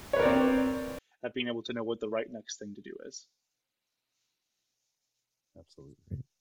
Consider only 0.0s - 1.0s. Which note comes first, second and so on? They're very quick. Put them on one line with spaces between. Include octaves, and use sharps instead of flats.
C#5 B4 A#4 D5 C4